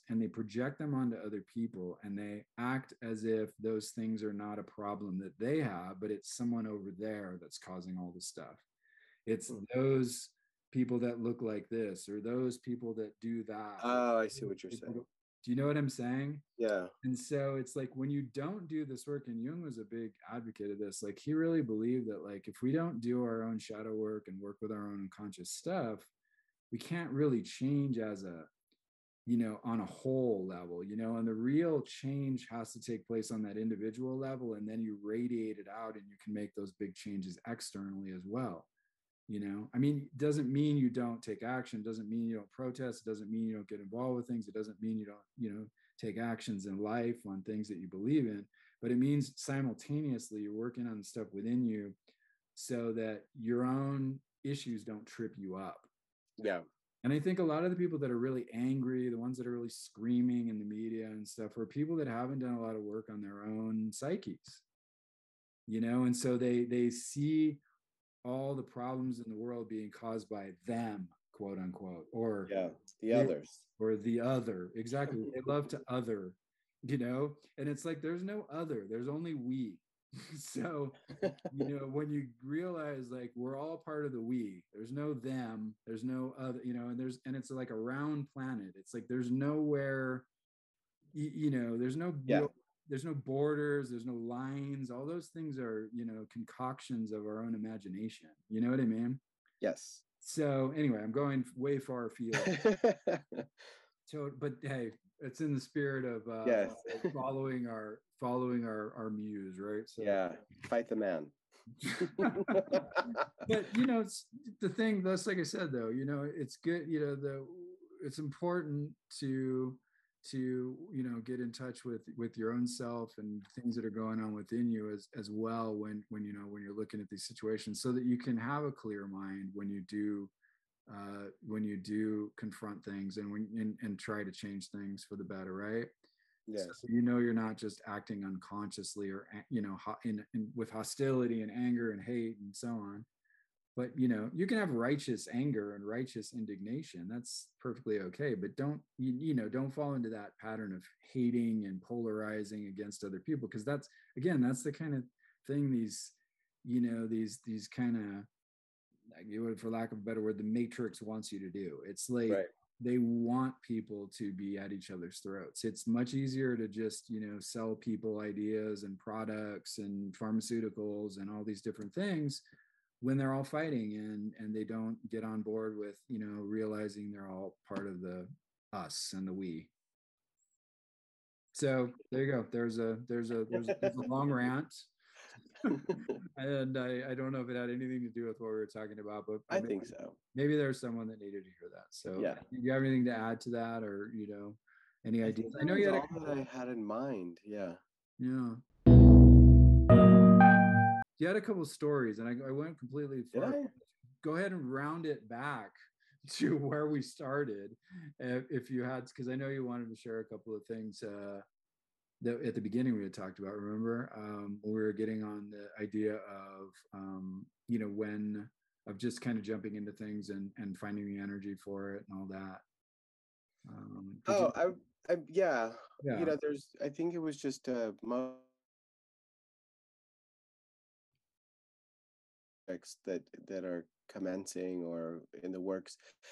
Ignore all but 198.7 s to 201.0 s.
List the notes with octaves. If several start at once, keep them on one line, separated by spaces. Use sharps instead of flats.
C2 B2 G3 B3 E4
A2 F#3 A#3 D#5
G5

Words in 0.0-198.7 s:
and they project them onto other people and they act as if those things are not a problem that they have but it's someone over there that's causing all the stuff. It's mm-hmm. those people that look like this or those people that do that. Oh i see what you're saying do you know what I'm saying? Yeah. And so it's like when you don't do this work, and Jung was a big advocate of this, like he really believed that like if we don't do our own shadow work and work with our own unconscious stuff, we can't really change as a you know on a whole level you know and the real change has to take place on that individual level and then you radiate it out and you can make those big changes externally as well you know? I mean it doesn't mean you don't take action doesn't mean you don't protest it doesn't mean you don't get involved with things it doesn't mean you don't you know take actions in life on things that you believe in but it means simultaneously you're working on stuff within you so that your own issues don't trip you up. Yeah. And i think a lot of the people that are really angry the ones that are really screaming in the media and stuff are people that haven't done a lot of work on their own psyches you know? And so they they see all the problems in the world being caused by them quote unquote or yeah the others. or the other. Exactly. They love to other you know? And it's like there's no other. There's only we. So you know when you realize like we're all part of the we there's no them there's no other you know and there's and it's like a round planet. It's like there's nowhere you, you know there's no yeah there's no borders there's no lines. All those things are you know concoctions of our own imagination. You know what i mean? Yes. So anyway i'm going way far afield. So but hey it's in the spirit of uh yes. following our following our our muse right? So yeah. Fight the man. But you know it's the thing that's like i said though you know it's good you know the it's important to to you know get in touch with with your own self and things that are going on within you as as well when when you know when you're looking at these situations so that you can have a clear mind when you do uh, when you do confront things and when and, and try to change things for the better right? Yes. so you know you're not just acting unconsciously or you know in, in with hostility and anger and hate and so on but you know you can have righteous anger and righteous indignation. That's perfectly okay. But don't you, you know don't fall into that pattern of hating and polarizing against other people. Because that's again that's the kind of thing these you know these these kind of for lack of a better word the matrix wants you to do. It's like right. they want people to be at each other's throats. It's much easier to just you know sell people ideas and products and pharmaceuticals and all these different things when they're all fighting and and they don't get on board with you know realizing they're all part of the us and the we. So there you go. There's a there's a there's, there's a long rant. And I, I don't know if it had anything to do with what we were talking about but i maybe, think so. maybe there's someone that needed to hear that. So yeah. do you have anything to add to that or you know any ideas? i, know you had a, that i had in mind. Yeah. Yeah.